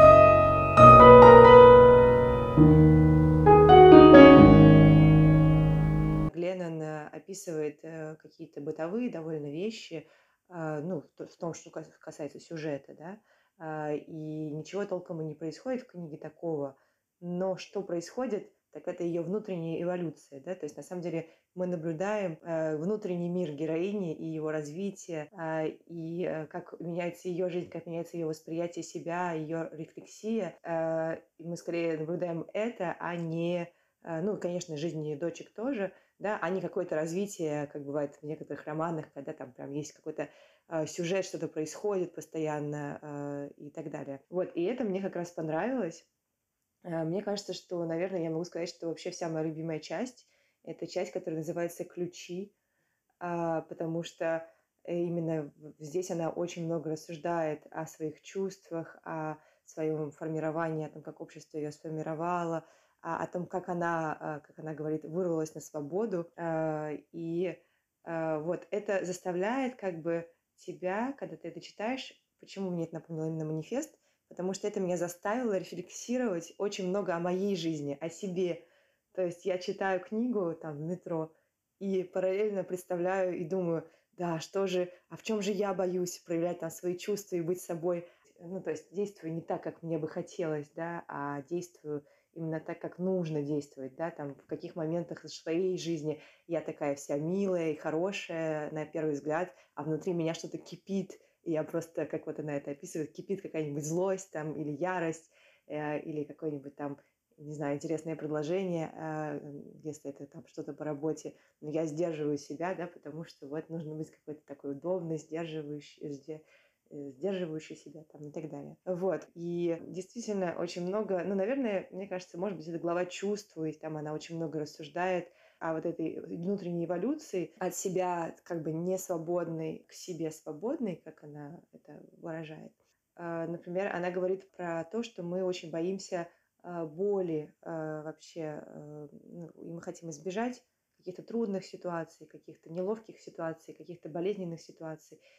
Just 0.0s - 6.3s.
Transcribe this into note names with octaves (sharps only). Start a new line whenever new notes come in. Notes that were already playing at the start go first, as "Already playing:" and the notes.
Already playing: F#1 F#2 D#5 E5 D#6
B1 A#2 D#5 D#6
B4 B5
A#4 A#5
B4 B5
D#2 D#3
G#4 G#5
F#4 F#5
D#4 D#5
C#4 C#5
G#1 G#2 D#3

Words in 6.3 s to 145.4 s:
Гленнон э, описывает э, какие-то бытовые довольно вещи, ну, в том, что касается сюжета, да, а, и ничего толком и не происходит в книге такого, но что происходит, так это ее внутренняя эволюция, да, то есть на самом деле мы наблюдаем э, внутренний мир героини и его развитие, э, и э, как меняется ее жизнь, как меняется ее восприятие себя, ее рефлексия, и мы скорее наблюдаем это, а не Э, ну, конечно, жизни дочек тоже, да, а какое-то развитие, как бывает в некоторых романах, когда там прям есть какой-то э, сюжет, что-то происходит постоянно э, и так далее. Вот, и это мне как раз понравилось. Мне кажется, что, наверное, я могу сказать, что вообще вся моя любимая часть– это часть, которая называется «Ключи», потому что именно здесь она очень много рассуждает о своих чувствах, о своем формировании, о том, как общество ее сформировало, о том, как она, а, как она говорит, вырвалась на свободу. А, и вот это заставляет как бы тебя, когда ты это читаешь, почему мне это напомнило именно манифест, потому что это меня заставило рефлексировать очень много о моей жизни, о себе. То есть я читаю книгу там в метро и параллельно представляю и думаю, да, что же, а в чем же я боюсь проявлять там свои чувства и быть собой. Ну, то есть действую не так, как мне бы хотелось, да, а действую именно так, как нужно действовать, да, там, в каких моментах своей жизни я такая вся милая и хорошая на первый взгляд, а внутри меня что-то кипит, и я просто, как вот она это описывает, кипит какая-нибудь злость там или ярость, э, или какое-нибудь там, не знаю, интересное предложение, э, если это там что-то по работе, но я сдерживаю себя, да, потому что вот нужно быть какой-то такой удобный, сдерживающий, Э, сдерживающий себя там и так далее. Вот. И действительно очень много, ну, наверное, мне кажется, может быть, эта глава чувствует, там она очень много рассуждает о вот этой внутренней эволюции от себя как бы не свободной к себе свободной, как она это выражает. А, например, она говорит про то, что мы очень боимся а, боли а, вообще, ну, и мы хотим избежать каких-то трудных ситуаций, каких-то неловких ситуаций, каких-то болезненных ситуаций.